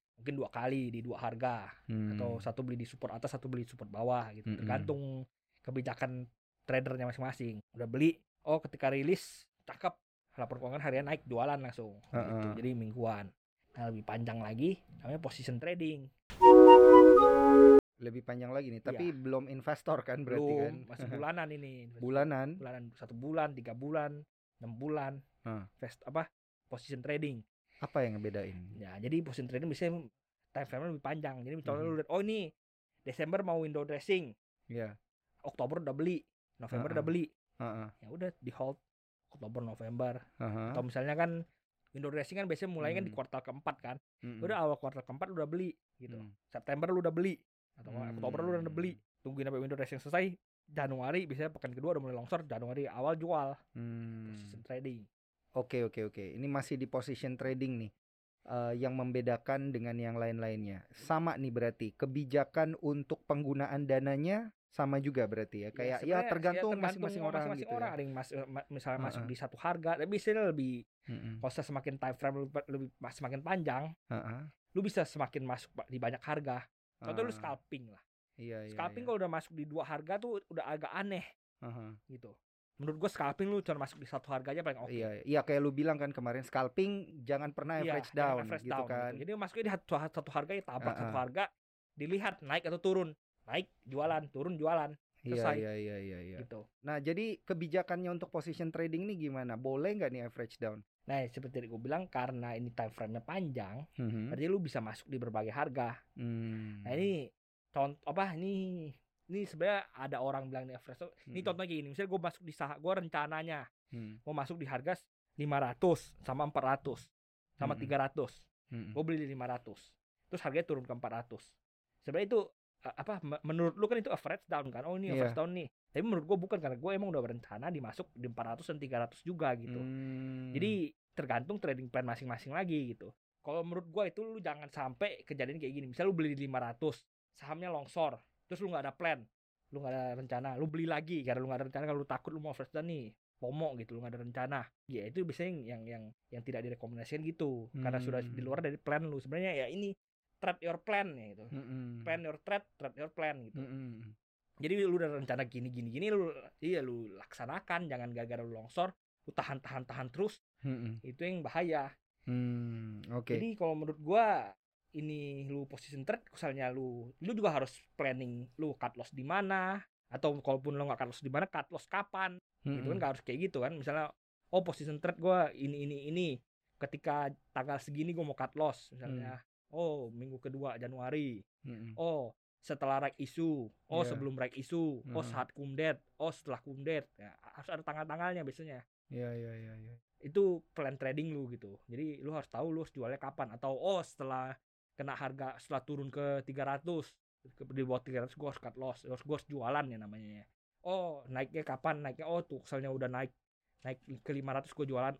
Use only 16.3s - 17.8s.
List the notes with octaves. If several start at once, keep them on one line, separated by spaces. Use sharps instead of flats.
D#4 F#4 B4 A#5
A#5
B5
C#4 G#4 B4 D#6